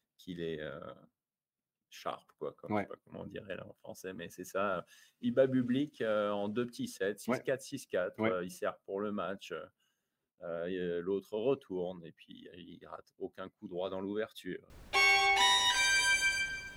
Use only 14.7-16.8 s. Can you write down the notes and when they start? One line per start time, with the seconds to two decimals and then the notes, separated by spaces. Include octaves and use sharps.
14.93 G4 C#6
15.36 B5 A#6
15.72 G6 D7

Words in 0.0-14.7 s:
qu'il est sharp, quoi, comme, sais pas comment on dirait là en français, mais c'est ça. Il bat Bublik en deux petits sets, 6-4, 6-4. il sert pour le match. L'autre retourne et puis il rate aucun coup droit dans l'ouverture.